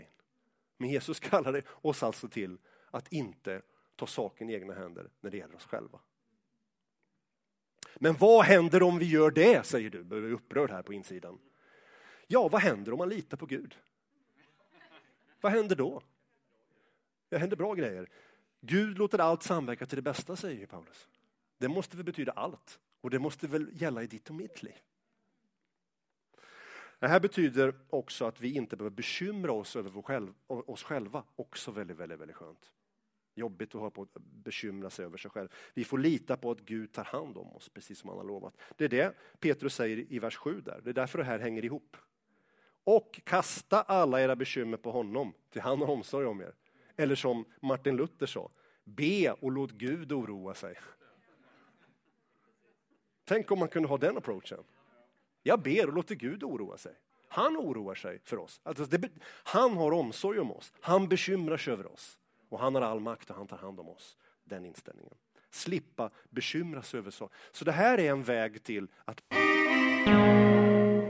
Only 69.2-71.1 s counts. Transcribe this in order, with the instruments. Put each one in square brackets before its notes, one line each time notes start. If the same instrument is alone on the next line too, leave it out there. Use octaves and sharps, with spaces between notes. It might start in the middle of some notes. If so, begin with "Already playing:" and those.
[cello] D#4 G4
C4 E4
[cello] A#2 [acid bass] G#3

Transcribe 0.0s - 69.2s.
in. Men Jesus kallar oss alltså till att inte ta saken i egna händer när det gäller oss själva. Men vad händer om vi gör det, säger du, du är upprörd här på insidan. Ja, vad händer om man litar på Gud? Vad händer då? Det händer bra grejer. Gud låter allt samverka till det bästa, säger Paulus. Det måste väl betyda allt. Och det måste väl gälla i ditt och mitt liv. Det här betyder också att vi inte behöver bekymra oss över själv, oss själva. Också väldigt, väldigt, väldigt skönt. Jobbigt att ha på att bekymra sig över sig själv. Vi får lita på att Gud tar hand om oss, precis som han har lovat. Det är det Petrus säger i vers 7 där. Det är därför det här hänger ihop. Och kasta alla era bekymmer på honom, till han har omsorg om er. Eller som Martin Luther sa, be och låt Gud oroa sig. Tänk om man kunde ha den approachen. Jag ber och låter Gud oroa sig. Han oroar sig för oss. Alltså det, han har omsorg om oss. Han bekymrar sig över oss. Och han har all makt och han tar hand om oss. Den inställningen. Slippa bekymra sig över så. Så det här är en väg till att